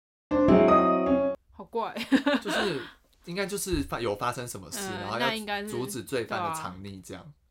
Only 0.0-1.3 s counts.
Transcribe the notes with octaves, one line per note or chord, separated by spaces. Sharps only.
D4 C5
F#3 G#3 C4 E4
D#5 D#6
C#4